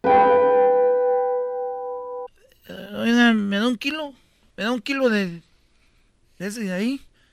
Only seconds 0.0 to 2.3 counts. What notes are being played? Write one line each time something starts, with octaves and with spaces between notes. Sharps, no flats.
B4 G5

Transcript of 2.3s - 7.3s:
"Eh, oiga, ¿me da un kilo? ¿Me da un kilo de, de ese de ahí?